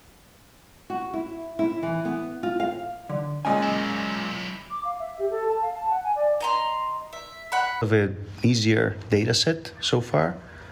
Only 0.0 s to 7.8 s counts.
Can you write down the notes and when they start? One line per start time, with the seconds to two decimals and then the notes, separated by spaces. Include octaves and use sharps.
0.90 F#4
1.14 E4
1.59 E4
1.83 E3
2.05 B3
2.43 F4
2.60 F5
3.09 D3
3.45 A#2 G#3 C#4 D#5 G#5
3.63 F#3 E4
4.71 D6
4.85 F5
5.00 E5
5.19 G4
5.30 A4
5.48 A5
5.62 F5
5.75 A5
5.90 F#5
6.04 G#5
6.16 D5
6.41 D#5 A#5 C6
7.13 E5
7.52 F#5 B5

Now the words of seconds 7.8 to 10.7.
of an easier data set so far.